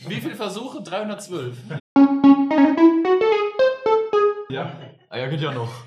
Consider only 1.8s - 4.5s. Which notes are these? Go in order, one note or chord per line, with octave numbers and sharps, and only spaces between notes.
C#4
C#4
D#4
C#4
D#4
E4
F#4
A4
G#4
C5
A4
G#4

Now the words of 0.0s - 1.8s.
Wie viele Versuche? 312.